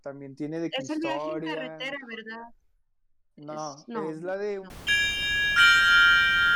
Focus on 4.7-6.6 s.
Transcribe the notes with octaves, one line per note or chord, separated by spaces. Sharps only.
G#6 D7 F7 G7
F6 G6 A#6 D7 F#7